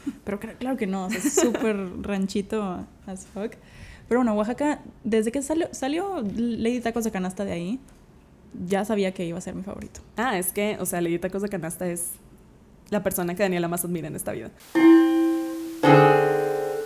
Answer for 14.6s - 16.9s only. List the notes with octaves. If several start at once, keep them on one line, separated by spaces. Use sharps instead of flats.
C4 E4
D3 C4 D#4 G#4 C5